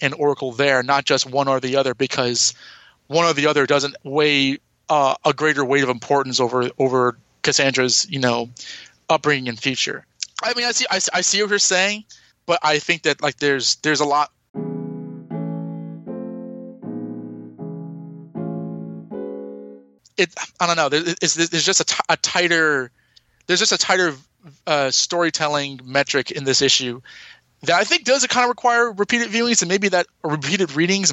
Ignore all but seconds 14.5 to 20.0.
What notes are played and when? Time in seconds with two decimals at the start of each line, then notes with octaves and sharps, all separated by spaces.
14.54 C#3 E3 G3 B3
15.31 E3 A3 C#4
16.06 F3 A3 C4
16.82 A#2 F3 G#3 B3 D#4
17.58 C#3 E3 G#3
18.35 A2 E3 G#3 C#4 F4
19.11 G#3 C#4 F#4 B4